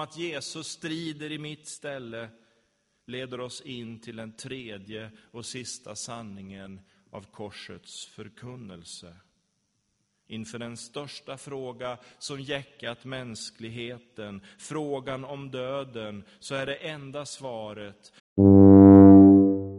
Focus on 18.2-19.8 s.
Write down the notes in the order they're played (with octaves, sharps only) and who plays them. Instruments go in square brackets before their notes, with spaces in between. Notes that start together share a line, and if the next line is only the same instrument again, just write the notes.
[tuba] G2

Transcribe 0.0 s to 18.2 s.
att Jesus strider i mitt ställe, leder oss in till den tredje och sista sanningen av korsets förkunnelse inför den största fråga som jäckat mänskligheten, frågan om döden, så är det enda svaret